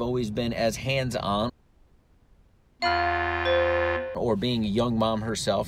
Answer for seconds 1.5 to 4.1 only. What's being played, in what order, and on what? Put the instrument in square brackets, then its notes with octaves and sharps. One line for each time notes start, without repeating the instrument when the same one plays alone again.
[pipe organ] E2 F4 [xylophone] F5 B5 F6
[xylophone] C5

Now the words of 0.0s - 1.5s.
always been as hands on,